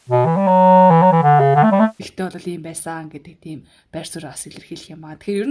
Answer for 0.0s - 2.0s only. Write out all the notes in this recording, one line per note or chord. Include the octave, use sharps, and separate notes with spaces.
B2
E3
G3
F#3
E3
F#3
E3
D3
C#3
D3
A3
G3
A3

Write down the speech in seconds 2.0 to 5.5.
хэрэгтэй бол ийм байсан гэдэг тийм байр суурь бас илэрхийлэх юм аа. Тэгэхээр ер